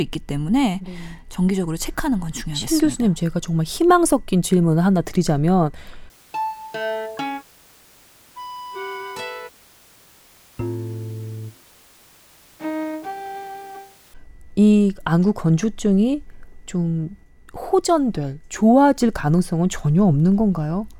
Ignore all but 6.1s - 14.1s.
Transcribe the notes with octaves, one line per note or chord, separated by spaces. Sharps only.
A5
A3
C#4
B5
G4 F#5
A4 B4 E5
A2 C4 F4
D#4
G4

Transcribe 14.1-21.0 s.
이 안구 건조증이 좀 호전될 좋아질 가능성은 전혀 없는 건가요?